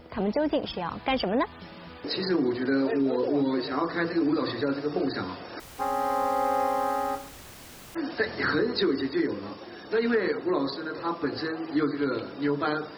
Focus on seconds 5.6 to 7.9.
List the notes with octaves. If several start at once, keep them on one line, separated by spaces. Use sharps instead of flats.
C4 C#4 G#4 C5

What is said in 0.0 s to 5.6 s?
他们究竟是要干什么呢？其实我觉得我我想要开这个舞蹈学校这个梦想啊，